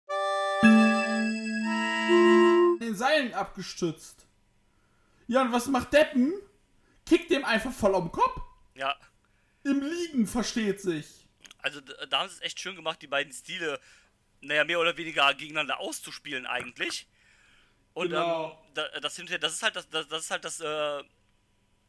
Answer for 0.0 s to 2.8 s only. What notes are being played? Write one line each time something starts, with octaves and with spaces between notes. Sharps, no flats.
G4 D5
A3 G#6 E7
E4 A#5
F4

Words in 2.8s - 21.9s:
den Seilen abgestützt. Ja, und was macht Deppen? Kickt dem einfach voll am Kopf. Ja. Im Liegen, versteht sich. Also da haben sie es echt schön gemacht, die beiden Stile, naja, mehr oder weniger gegeneinander auszuspielen eigentlich. Und Genau. ähm, da, das hinterher, das ist halt das, das, das ist halt das, äh,